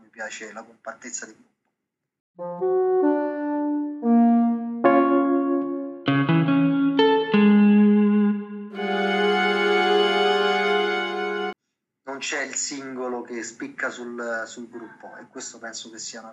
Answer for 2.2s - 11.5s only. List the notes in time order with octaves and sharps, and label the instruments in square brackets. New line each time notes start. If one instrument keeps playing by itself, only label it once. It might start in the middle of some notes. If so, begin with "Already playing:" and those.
[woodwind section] F3
F#4
D4
A#3
[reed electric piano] C#4 F4 C#5
[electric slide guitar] C#3
E3
C#4
A4
G#3
[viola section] G3 F4 G#4 F#5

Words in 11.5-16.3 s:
Non c'è il singolo che spicca sul, sul gruppo e questo penso che sia una